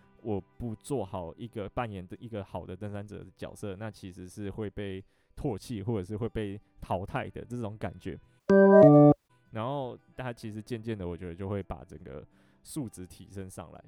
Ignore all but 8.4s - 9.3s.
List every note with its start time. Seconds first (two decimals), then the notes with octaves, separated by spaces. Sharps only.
8.50 G3 D5
8.72 D#5
8.83 D3
8.93 D5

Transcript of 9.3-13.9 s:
然后大家其实渐渐的，我觉得就会把整个素质提升上来。